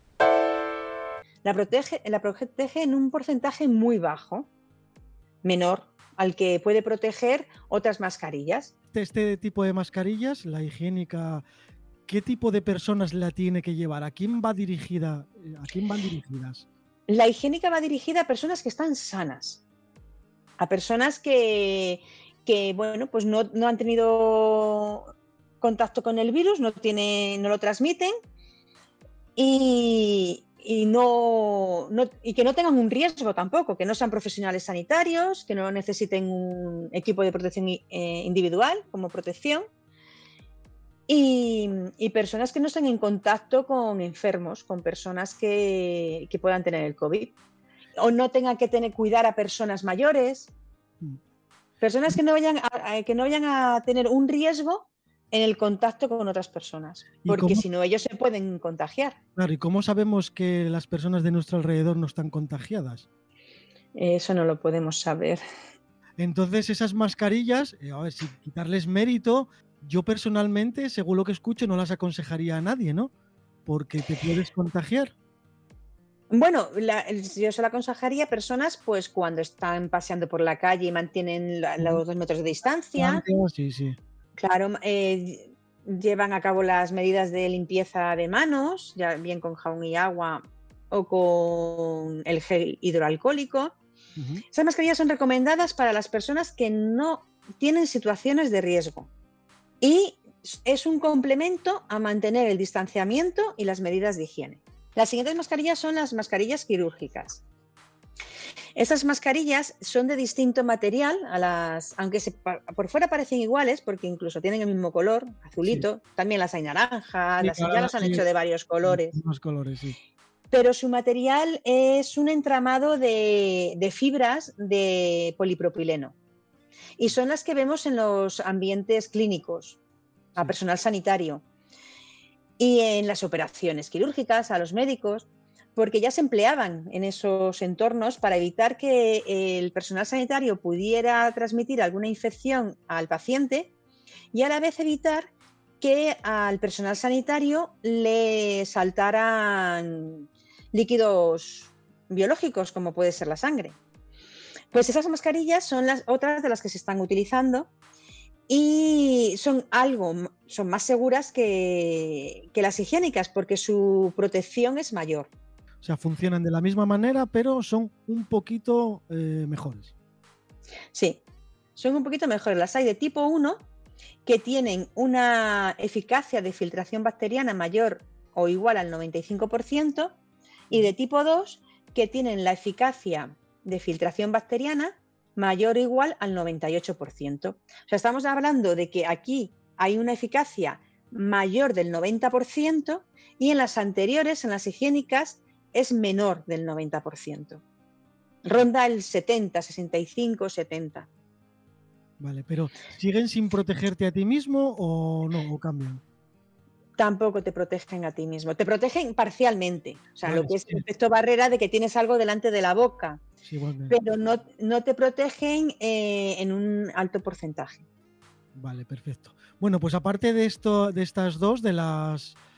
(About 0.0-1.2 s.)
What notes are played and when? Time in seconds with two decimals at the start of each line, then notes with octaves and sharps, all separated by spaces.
0.20 E4 A4 C5 D5 F#5